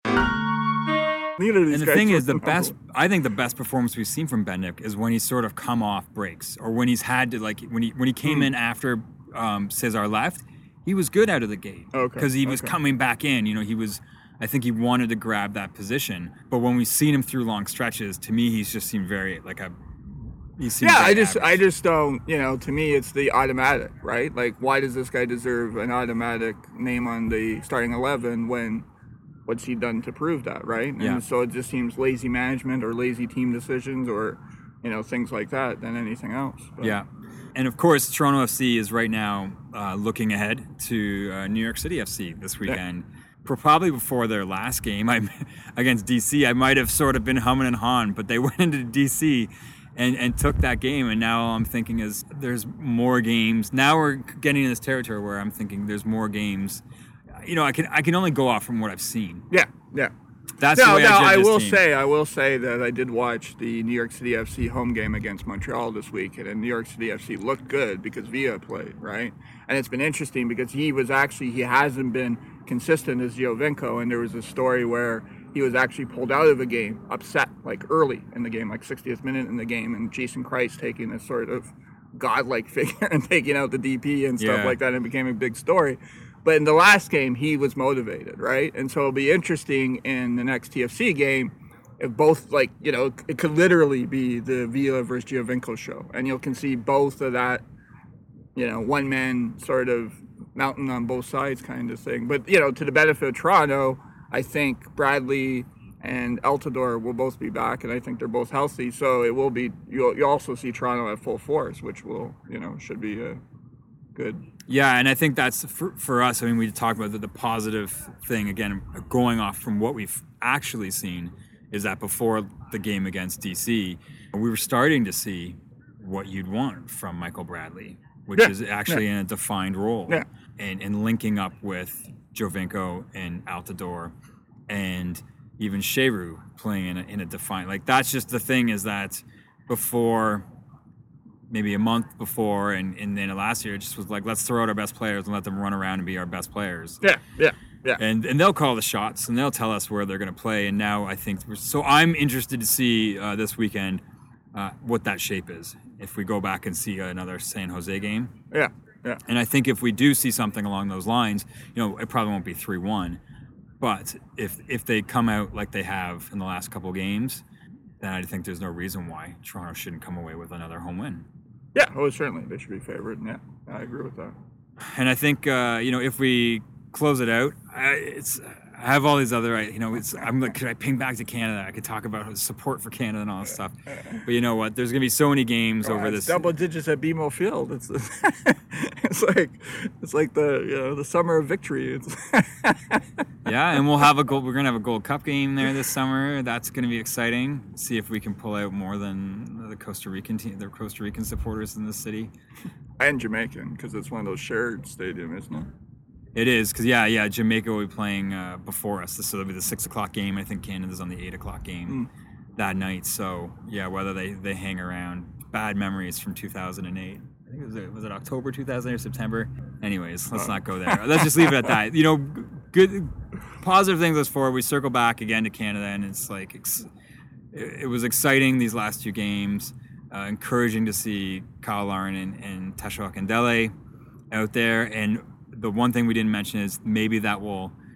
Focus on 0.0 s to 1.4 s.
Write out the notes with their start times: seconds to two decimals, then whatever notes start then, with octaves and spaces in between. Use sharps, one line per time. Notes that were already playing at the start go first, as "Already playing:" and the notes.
0.05 A2 B3 G4
0.17 D3 A3 A#5 C#6 F6 F#6
0.87 D#4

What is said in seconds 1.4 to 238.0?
guys- neither of these and the thing is, the best. one. I think the best performance we've seen from Bendik is when he's sort of come off breaks, or when he's had to like when he when he came Hmm. in after um, Cesar left. He was good out of the gate Okay, because he was okay. coming back in. You know, he was. I think he wanted to grab that position, but when we've seen him through long stretches, to me, he's just seemed very like a. Yeah, I just, I just don't, you know, to me, it's the automatic, right? Like, why does this guy deserve an automatic name on the starting 11 when what's he done to prove that, right? Yeah. And so it just seems lazy management or lazy team decisions or, you know, things like that than anything else. But- Yeah. And of course, Toronto FC is right now uh, looking ahead to uh, New York City FC this weekend. Pro- Probably before their last game I, against DC, I might have sort of been humming and hawing, but they went into DC and, and took that game. And now I'm thinking is there's more games. Now we're getting in this territory where I'm thinking there's more games. You know, I can I can only go off from what I've seen. Yeah, yeah. That's the No, way no, I, I will team. say, I will say that I did watch the New York City FC home game against Montreal this week, and New York City FC looked good because Villa played, right? And it's been interesting because he was actually he hasn't been consistent as Giovinco, and there was a story where he was actually pulled out of a game, upset like early in the game, like 60th minute in the game, and Jason Kreis taking this sort of godlike figure and taking out the DP and stuff Yeah. like that, and it became a big story. But in the last game, he was motivated, right? And so it'll be interesting in the next TFC game if both, like, you know, it could literally be the Villa versus Giovinco show. And you can see both of that, you know, one man sort of mountain on both sides kind of thing. But, you know, to the benefit of Toronto, I think Bradley and Altidore will both be back, and I think they're both healthy. So it will be, you'll, you also see Toronto at full force, which will, you know, should be a good Yeah, and I think that's for, for us. I mean, we talked about the, the positive thing again, going off from what we've actually seen is that before the game against DC, we were starting to see what you'd want from Michael Bradley, which Yeah, is actually in a defined role Yeah. and, and linking up with Giovinco and Altidore and even Cheyrou playing in a, in a defined like that's just the thing is that before maybe a month before and, and then last year it just was like let's throw out our best players and let them run around and be our best players. Yeah, yeah, yeah. and and they'll call the shots and they'll tell us where they're going to play. And now i think we're, so i'm interested to see uh, this weekend uh, what that shape is. If we go back and see another san jose game. Yeah, yeah. and i think if we do see something along those lines you know it probably won't be 3-1 but if if they come out like they have in the last couple games then i think there's no reason why toronto shouldn't come away with another home win Yeah, oh, certainly they should be favored. Yeah, I agree with that. and I think uh, you know if we close it out, I, it's I have all these other you know it's I'm like could I ping back to Canada? I could talk about support for Canada and all this stuff, but you know what? There's gonna be so many games over It's this. double digits at BMO Field. It's it's like it's like the you know the summer of victory. Yeah, and we'll have a gold. We're gonna have a Gold Cup game there this summer. That's gonna be exciting. See if we can pull out more than the Costa Rican team, the Costa Rican supporters in the city. and Jamaican because it's one of those shared stadium, isn't it? It is because yeah, yeah, Jamaica will be playing uh, before us, so it'll be the six o'clock game. I think Canada's on the eight o'clock game that night. So yeah, whether they they hang around. Bad memories from 2008. I think it was, was it October 2000 or September. Anyways, let's not go there. Let's just leave it at that. You know, good positive things as forward. We circle back again to Canada, and it's like ex- it was exciting these last two games. Uh, encouraging to see Kyle Larin and, and Tesho Akindele out there. And the one thing we didn't mention is maybe that will